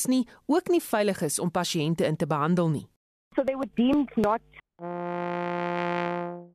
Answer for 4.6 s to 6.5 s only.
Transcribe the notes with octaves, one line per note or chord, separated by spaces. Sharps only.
F3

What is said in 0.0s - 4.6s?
nie, ook nie veilig is om pasiënte in te behandel nie. So they were deemed not